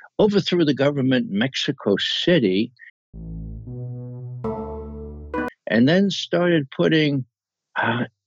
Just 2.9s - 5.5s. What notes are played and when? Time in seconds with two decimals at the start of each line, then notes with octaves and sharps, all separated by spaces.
3.14 A1
3.67 B2
4.44 D2 A3
5.34 B3 D#4 B4